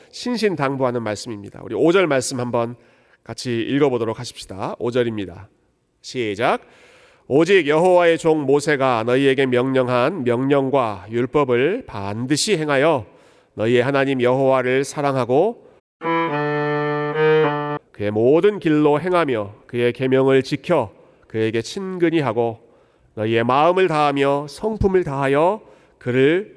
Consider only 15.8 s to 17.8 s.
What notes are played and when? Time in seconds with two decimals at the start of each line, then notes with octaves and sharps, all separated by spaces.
16.02 E3
16.30 D3
17.15 D#3
17.43 D3